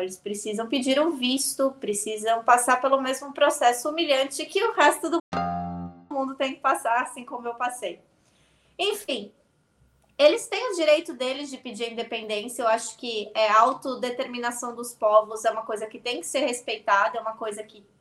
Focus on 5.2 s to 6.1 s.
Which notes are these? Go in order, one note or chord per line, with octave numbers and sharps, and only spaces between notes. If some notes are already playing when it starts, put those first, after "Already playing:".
F2 C4 F5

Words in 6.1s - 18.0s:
mundo tem que passar, assim como eu passei. Enfim, eles têm o direito deles de pedir independência. Eu acho que é autodeterminação dos povos é uma coisa que tem que ser respeitada, é uma coisa que,